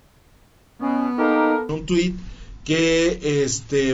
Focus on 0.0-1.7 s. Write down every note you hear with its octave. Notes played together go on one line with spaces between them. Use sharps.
B2 B3 C#4
A#3 D#4 G4 A4 A#4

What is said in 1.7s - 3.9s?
un tuit, que este,